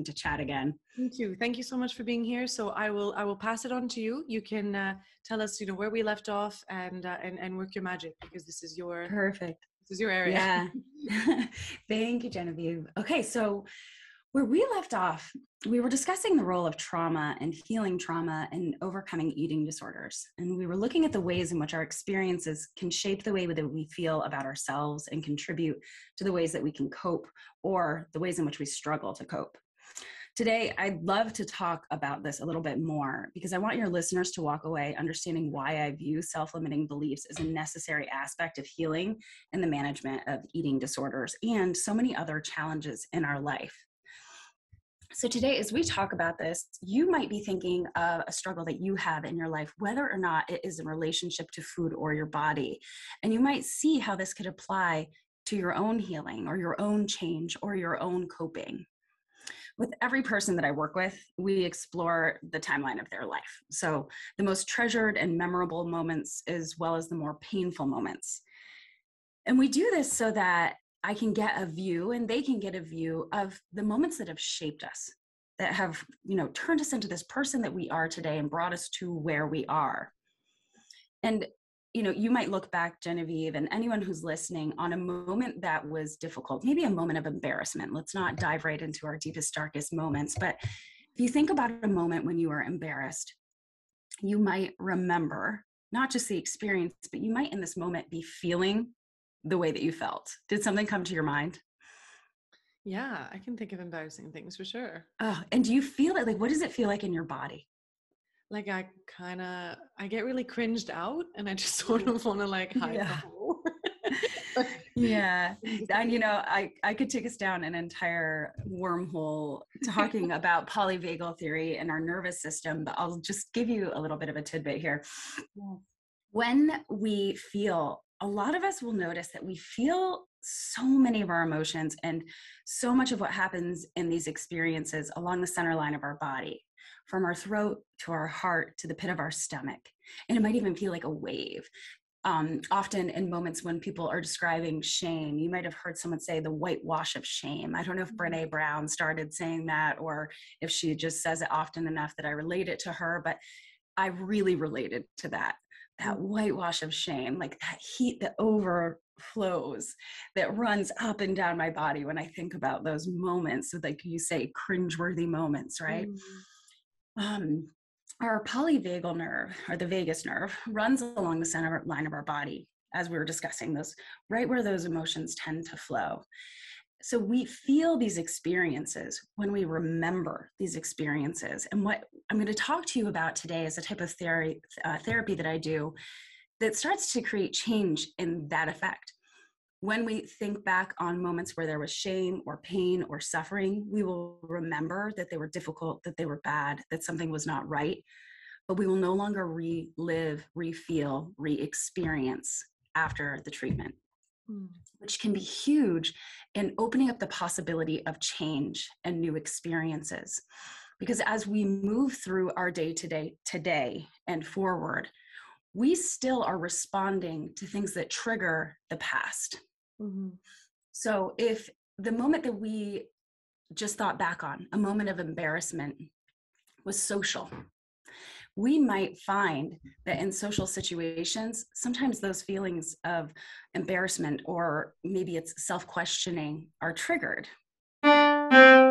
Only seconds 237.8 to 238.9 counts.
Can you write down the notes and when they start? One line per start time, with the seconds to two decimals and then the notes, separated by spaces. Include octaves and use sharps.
238.04 D4
238.52 C4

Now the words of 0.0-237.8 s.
to chat again. Thank you. Thank you so much for being here. So I will I will pass it on to you. You can uh, tell us, you know, where we left off and uh, and and work your magic because this is your perfect. This is your area. Yeah. Thank you, Genevieve. Okay, so where we left off, we were discussing the role of trauma and healing trauma and overcoming eating disorders. And we were looking at the ways in which our experiences can shape the way that we feel about ourselves and contribute to the ways that we can cope or the ways in which we struggle to cope. Today, I'd love to talk about this a little bit more because I want your listeners to walk away understanding why I view self limiting beliefs as a necessary aspect of healing and the management of eating disorders and so many other challenges in our life. So, today, as we talk about this, you might be thinking of a struggle that you have in your life, whether or not it is in relationship to food or your body. And you might see how this could apply to your own healing or your own change or your own coping. With every person that I work with, we explore the timeline of their life. So, the most treasured and memorable moments, as well as the more painful moments. And we do this so that I can get a view and they can get a view of the moments that have shaped us, that have, you know, turned us into this person that we are today and brought us to where we are. And you know, you might look back, Genevieve, and anyone who's listening on a moment that was difficult, maybe a moment of embarrassment. Let's not dive right into our deepest, darkest moments. But if you think about a moment when you were embarrassed, you might remember not just the experience, but you might in this moment be feeling the way that you felt. Did something come to your mind? Yeah, I can think of embarrassing things for sure. Oh, and do you feel it? Like, what does it feel like in your body? Like I kind of, I get really cringed out, and I just sort mm-hmm. of want to like hide. Yeah. yeah, and you know, I I could take us down an entire wormhole talking about polyvagal theory and our nervous system, but I'll just give you a little bit of a tidbit here. When we feel a lot of us will notice that we feel so many of our emotions and so much of what happens in these experiences along the center line of our body, from our throat to our heart to the pit of our stomach. And it might even feel like a wave. Um, often in moments when people are describing shame, you might have heard someone say the whitewash of shame. I don't know if mm-hmm. Brene Brown started saying that or if she just says it often enough that I relate it to her, but I really related to that that whitewash of shame, like that heat that overflows, that runs up and down my body when I think about those moments, So like you say, cringeworthy moments, right? Mm. Um, our polyvagal nerve, or the vagus nerve, runs along the center line of our body, as we were discussing, those right where those emotions tend to flow so we feel these experiences when we remember these experiences. And what i'm going to talk to you about today is a type of theory, uh, therapy that i do that starts to create change in that effect. When we think back on moments where there was shame or pain or suffering we will remember that they were difficult that they were bad that something was not right but we will no longer relive re-feel re-experience after the treatment Mm. which can be huge in opening up the possibility of change and new experiences. Because as we move through our day to day today and forward, we still are responding to things that trigger the past. Mm-hmm. So if the moment that we just thought back on, a moment of embarrassment was social. We might find that in social situations, sometimes those feelings of embarrassment or maybe it's self questioning are triggered.